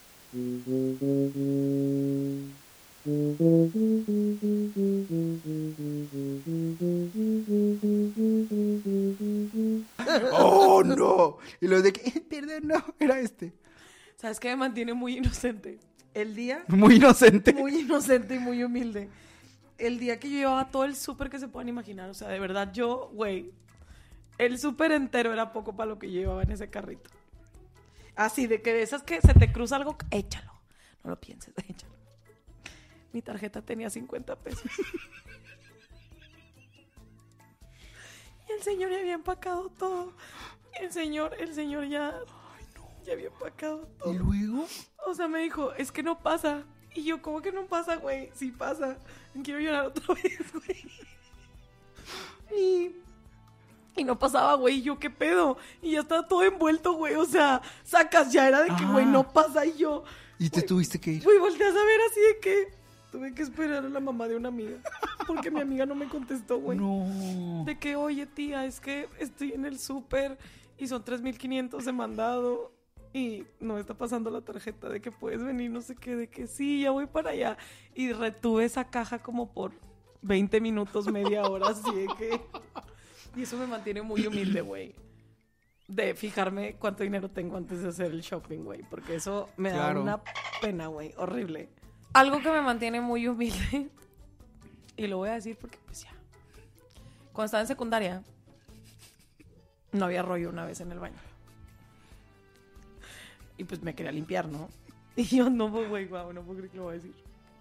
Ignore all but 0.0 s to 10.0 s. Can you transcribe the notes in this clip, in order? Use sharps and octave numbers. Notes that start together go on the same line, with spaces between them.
B2
C3
C#3
C#3
D3
E3
A3
G#3
G#3
G3
E3
D#3
D3
C#3
E3
F3
A3
G#3
G#3
A3
G#3
G3
G#3
A3